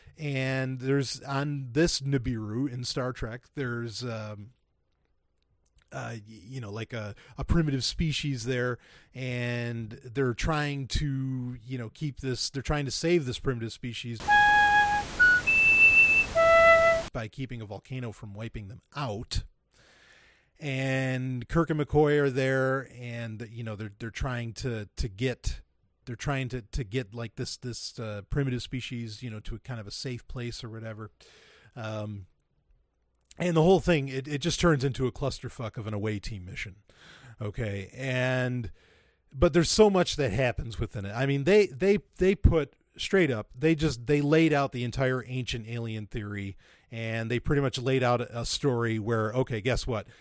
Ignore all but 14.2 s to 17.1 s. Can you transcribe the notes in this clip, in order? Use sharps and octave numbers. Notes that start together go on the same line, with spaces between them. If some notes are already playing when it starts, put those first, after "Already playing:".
G#5
F#6
E7
E5